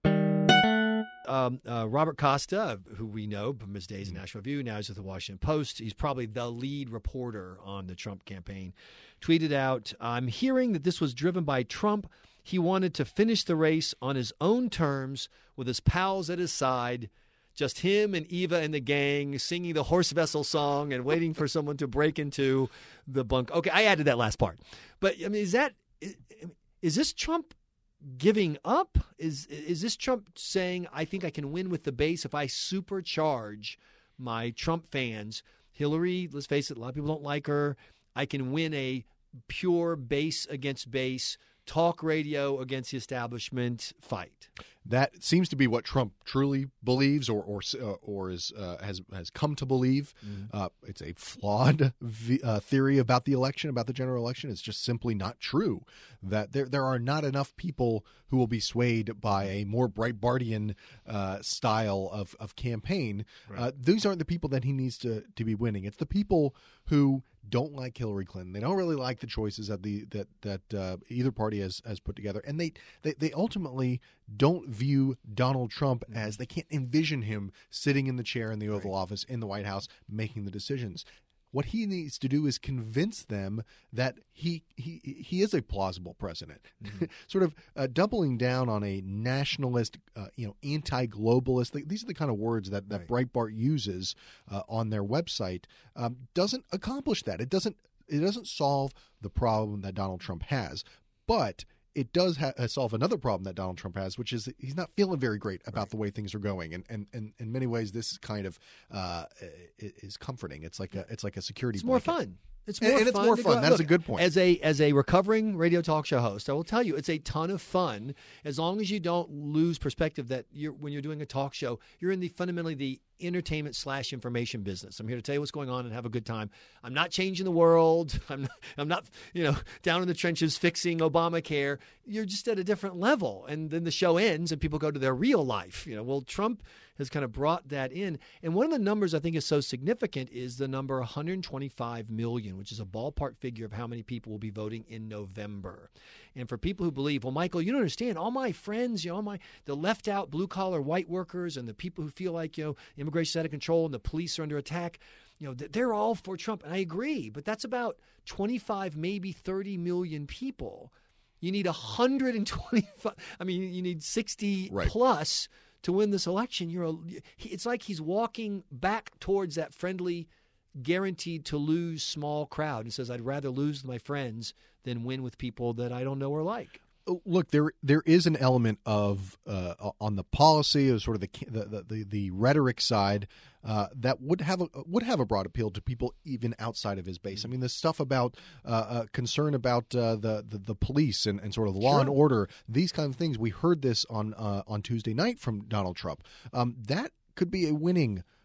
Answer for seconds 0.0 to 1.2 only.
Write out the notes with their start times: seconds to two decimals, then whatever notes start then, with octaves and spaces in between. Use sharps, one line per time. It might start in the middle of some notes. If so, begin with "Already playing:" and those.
0.05 D#3 G3
0.49 F#5
0.63 A3